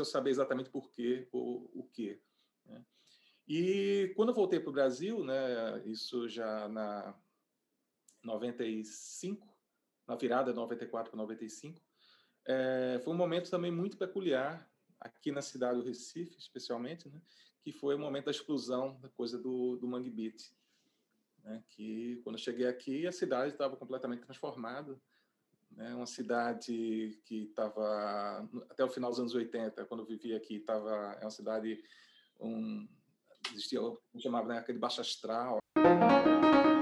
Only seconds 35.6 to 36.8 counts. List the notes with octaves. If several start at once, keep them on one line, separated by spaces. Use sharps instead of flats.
D#4
F3
A#3
C#4
D#4
D#4
C#4
D#4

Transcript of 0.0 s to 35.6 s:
saber exatamente por quê ou o quê. Né? E quando eu voltei para o Brasil, né, isso já na 95, na virada de 94 para 95, é, foi um momento também muito peculiar aqui na cidade do Recife, especialmente, né, que foi o momento da explosão da coisa do, do Mangue Beat. Né, que quando eu cheguei aqui, a cidade estava completamente transformada. Né, uma cidade que estava, até o final dos anos 80, quando eu vivia aqui, estava, é uma cidade um, existia chamava né, aquele baixo astral,